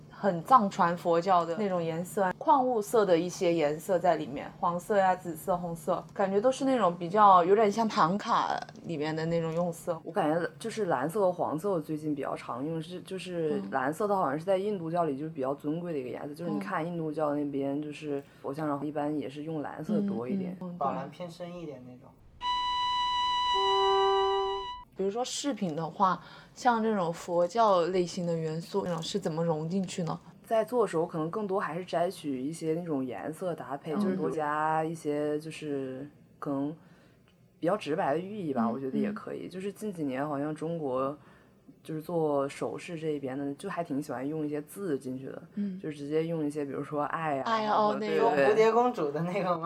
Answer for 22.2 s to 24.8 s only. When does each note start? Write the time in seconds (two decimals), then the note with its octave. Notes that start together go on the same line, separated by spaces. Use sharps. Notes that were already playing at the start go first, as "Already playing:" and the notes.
22.43 B5
23.55 G4